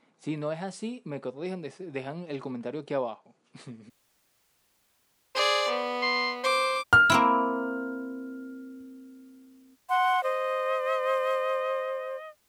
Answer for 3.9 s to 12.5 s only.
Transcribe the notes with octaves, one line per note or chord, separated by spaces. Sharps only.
G#4 C5 D5
B3
C6
C5 D6
F6
A#3 C4 E4
F#5 C6
C5 D#5